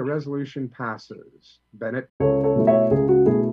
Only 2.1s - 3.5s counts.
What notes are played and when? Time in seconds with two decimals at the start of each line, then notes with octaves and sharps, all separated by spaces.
2.20 C#2 A4 C#5
2.44 A4 C#5
2.56 B2 A3 E4
2.67 C#5 E5
2.91 C#2 G#4
3.09 F#4
3.26 B2 A3 E4 G#4